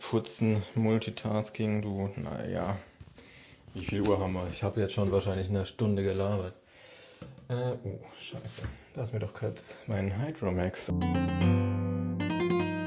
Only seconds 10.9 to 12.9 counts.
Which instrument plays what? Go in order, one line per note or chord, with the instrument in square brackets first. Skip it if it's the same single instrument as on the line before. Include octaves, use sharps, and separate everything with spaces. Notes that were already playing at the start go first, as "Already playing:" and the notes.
Already playing: [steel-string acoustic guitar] F2 D3
B3
C4
C4
G2 F3 B3
D4
D#4
F4
F4
D#4